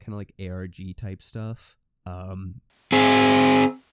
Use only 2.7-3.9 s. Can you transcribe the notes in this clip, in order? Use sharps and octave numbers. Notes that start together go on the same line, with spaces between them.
C4 G#4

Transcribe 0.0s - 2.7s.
kind of like ARG type stuff. Um,